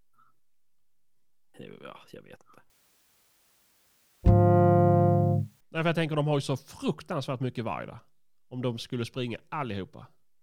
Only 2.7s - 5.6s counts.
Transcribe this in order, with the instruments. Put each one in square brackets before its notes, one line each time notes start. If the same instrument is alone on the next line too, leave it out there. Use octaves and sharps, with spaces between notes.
[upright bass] G#2 D3 [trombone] F3